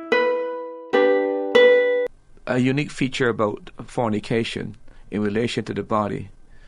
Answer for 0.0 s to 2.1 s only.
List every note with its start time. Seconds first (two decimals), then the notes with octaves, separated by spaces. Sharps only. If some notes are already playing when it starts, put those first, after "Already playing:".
Already playing: E4
0.12 B4
0.93 D4 G4 B4
1.55 B4